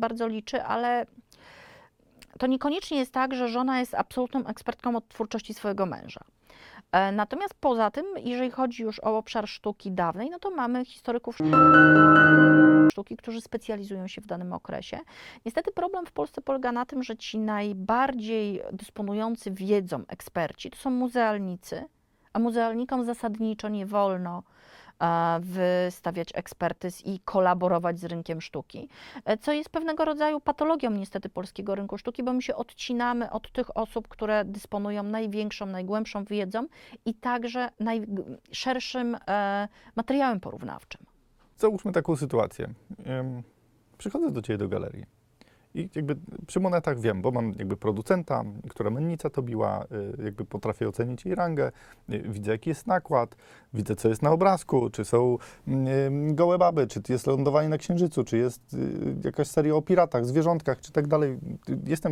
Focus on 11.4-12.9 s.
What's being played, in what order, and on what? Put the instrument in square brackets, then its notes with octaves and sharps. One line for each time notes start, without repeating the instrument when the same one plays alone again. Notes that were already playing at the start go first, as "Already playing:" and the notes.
Already playing: [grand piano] D#3
C4 E6
D#3 F#6
G#3 E6
D#3 F#6
C4
D#3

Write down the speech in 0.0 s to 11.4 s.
bardzo liczy, ale to niekoniecznie jest tak, że żona jest absolutną ekspertką od twórczości swojego męża. E, Natomiast poza tym, jeżeli chodzi już o obszar sztuki dawnej, no to mamy historyków